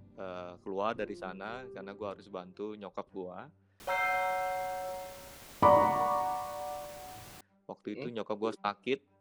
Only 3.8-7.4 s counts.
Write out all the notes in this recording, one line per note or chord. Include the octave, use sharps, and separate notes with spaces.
C#5 F#5 A#5 E6 G6 C7
D5 F#5 A#5 B5 C#6 D6